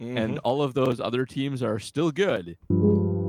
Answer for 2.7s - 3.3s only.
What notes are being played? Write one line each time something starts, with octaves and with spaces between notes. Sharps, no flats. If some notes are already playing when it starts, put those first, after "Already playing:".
Already playing: G2 F3
G#3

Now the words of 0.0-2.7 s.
and all of those other teams are still good.